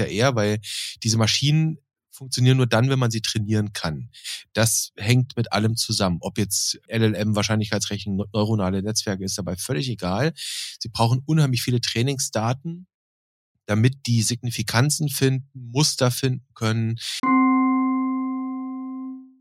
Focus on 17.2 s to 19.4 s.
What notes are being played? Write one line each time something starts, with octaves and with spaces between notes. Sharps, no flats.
C4 C6 C7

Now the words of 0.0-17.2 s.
eher, weil diese Maschinen funktionieren nur dann, wenn man sie trainieren kann. Das hängt mit allem zusammen. Ob jetzt LLM, Wahrscheinlichkeitsrechnung, neuronale Netzwerke ist dabei völlig egal. Sie brauchen unheimlich viele Trainingsdaten, damit die Signifikanzen finden, Muster finden können,